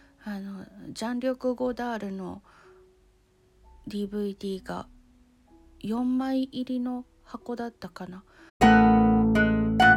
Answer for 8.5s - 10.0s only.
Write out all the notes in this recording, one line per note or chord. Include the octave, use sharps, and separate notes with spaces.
A1 A3 B3 A#4 F#5
G#3
A#2 F#5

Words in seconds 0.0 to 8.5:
あのジャンリュク・ゴダールの DVD が 4枚入りの箱だったかな